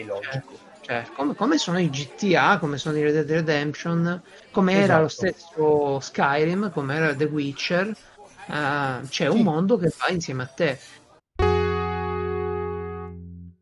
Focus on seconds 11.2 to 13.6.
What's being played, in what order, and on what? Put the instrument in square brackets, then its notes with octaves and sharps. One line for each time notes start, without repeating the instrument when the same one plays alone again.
[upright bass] F2 [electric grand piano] F#4 G#4